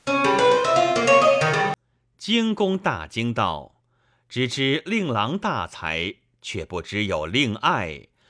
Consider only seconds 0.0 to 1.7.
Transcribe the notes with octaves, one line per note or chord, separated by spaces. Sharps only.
C#4
G3
B4
C5
E5
F4
A#3
C#5
D#5
D#3
G3